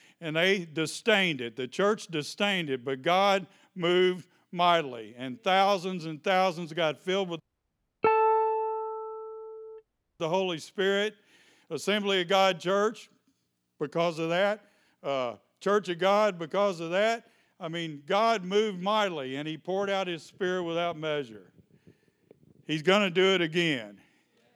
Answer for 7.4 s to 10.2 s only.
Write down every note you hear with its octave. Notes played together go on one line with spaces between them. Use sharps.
A4 A5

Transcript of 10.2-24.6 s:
the Holy Spirit. Assembly of God Church, because of that. Uh, church of God, because of that. I mean, God moved mightily, and He poured out His Spirit without measure. He's going to do it again.